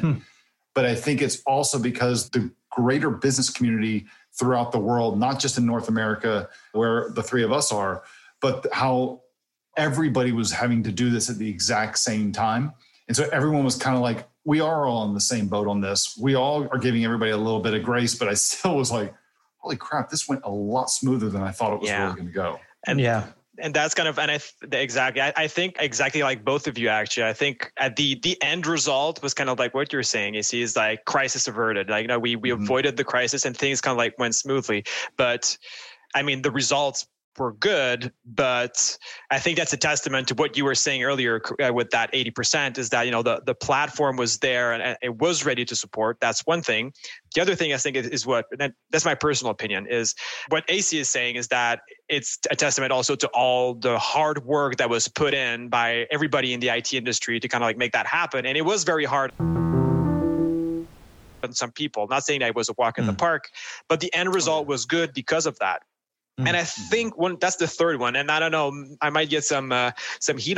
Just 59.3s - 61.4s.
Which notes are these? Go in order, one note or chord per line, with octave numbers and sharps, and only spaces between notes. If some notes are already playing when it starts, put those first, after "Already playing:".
E2
E2
C3
E2
D4
E3
E3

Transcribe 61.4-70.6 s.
on some people, not saying that it was a walk in mm. the park, but the end result was good because of that. And I mm. think one that's the third one, and I don't know, I might get some uh, some heat